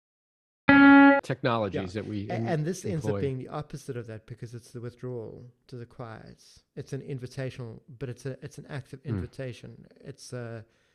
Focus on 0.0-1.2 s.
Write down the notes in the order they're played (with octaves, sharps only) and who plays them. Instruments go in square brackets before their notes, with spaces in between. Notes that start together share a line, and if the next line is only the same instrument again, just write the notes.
[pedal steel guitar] C#4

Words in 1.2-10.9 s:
technologies that we A- em- and this ends up being the opposite of that because it's the withdrawal to the quiet. It's an invitational, but it's a it's an active Mm. invitation. It's a